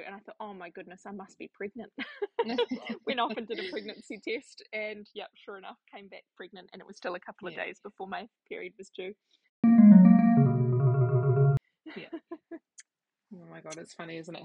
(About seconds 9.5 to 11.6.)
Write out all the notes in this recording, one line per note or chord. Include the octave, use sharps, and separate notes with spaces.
A#3
G#3
F#3
A#3
A#3
C#3
B2
B2
C#3
B2
C#3
B2
C#3
B2
C#3
B2
C#3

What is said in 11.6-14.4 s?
Yeah. Oh my god, it's funny, isn't it?